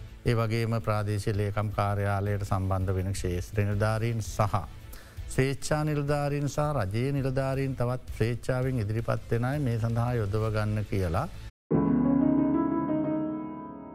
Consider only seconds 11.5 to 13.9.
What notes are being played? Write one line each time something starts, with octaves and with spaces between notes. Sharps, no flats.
C#2 C#3 E3 A3
B3
C#4
D#4
D#4
E4
E4
D#4
D#4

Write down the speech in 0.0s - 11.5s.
ඒ වගේම ප්‍රාදේශ ලේකම් කාර්යාලයට සම්බන්ධ වෙන ක්ෂේත්‍ර නිලධාරීන් සහ. ශ්‍රේච්ඡා නිලධාරීන් සහ රජයේ නිලධාරීන් තවත් ශ්‍රේච්ඡාවෙන් ඉදිරිපත් වෙනයි මේ සඳහා යොදව ගන්න කියලා